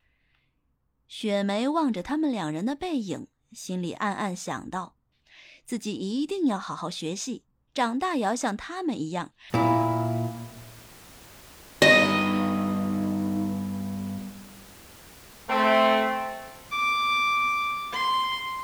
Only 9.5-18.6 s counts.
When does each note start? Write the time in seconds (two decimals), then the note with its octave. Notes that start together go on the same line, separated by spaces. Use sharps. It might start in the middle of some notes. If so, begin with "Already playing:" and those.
9.54 A#2 E4
11.82 G2 B3 D#4 G4 D#5
15.49 A3 C4
16.71 D6
17.92 C6